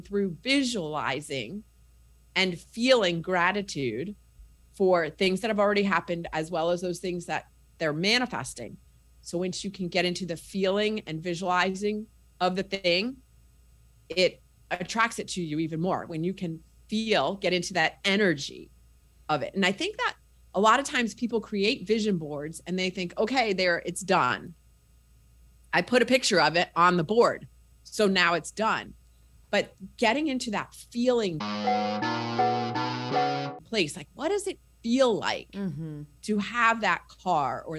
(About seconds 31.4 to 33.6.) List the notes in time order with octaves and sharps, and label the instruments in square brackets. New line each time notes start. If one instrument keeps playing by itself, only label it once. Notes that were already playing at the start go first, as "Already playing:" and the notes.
Already playing: [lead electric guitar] G#2
[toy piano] B4 F#5
[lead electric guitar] A#2 [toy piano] D#4
[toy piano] G#4 B4 D#5 F#5
[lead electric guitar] B2 [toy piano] D#4
[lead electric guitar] C#3 [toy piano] G#4 B4 D#5 F#5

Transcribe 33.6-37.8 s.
place, like what does it feel like Mm-hmm. to have that car or